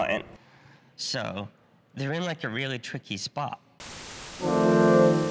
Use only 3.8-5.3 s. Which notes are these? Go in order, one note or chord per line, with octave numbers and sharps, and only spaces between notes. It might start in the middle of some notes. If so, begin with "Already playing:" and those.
D#3 F3 A3 C4 D4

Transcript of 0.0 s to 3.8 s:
client. So they're in like a really tricky spot,